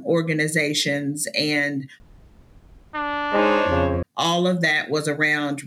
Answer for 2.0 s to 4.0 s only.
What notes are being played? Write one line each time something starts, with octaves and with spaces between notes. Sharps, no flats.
D4
G#3 D#4 C5 C#5
F2 C#3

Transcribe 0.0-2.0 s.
organizations, and